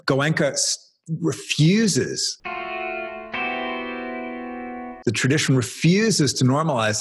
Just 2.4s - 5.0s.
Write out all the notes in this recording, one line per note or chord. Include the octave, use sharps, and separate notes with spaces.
A3 F4 F#4
B3 E4 F#4 G4 C5